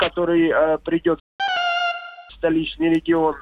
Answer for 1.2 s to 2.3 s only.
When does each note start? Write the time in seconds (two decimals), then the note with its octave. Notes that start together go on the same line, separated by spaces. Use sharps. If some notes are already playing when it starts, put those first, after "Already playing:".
1.40 G5
1.48 F#5
1.56 F5